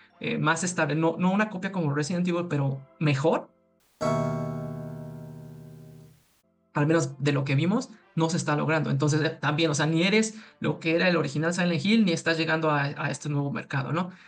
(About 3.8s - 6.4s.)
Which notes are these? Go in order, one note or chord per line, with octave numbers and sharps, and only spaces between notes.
D#2 B2 D#3 E5 C#6